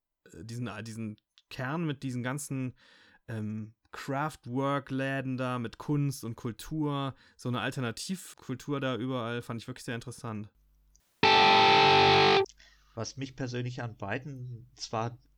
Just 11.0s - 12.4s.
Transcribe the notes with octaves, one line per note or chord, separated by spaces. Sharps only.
G4 A4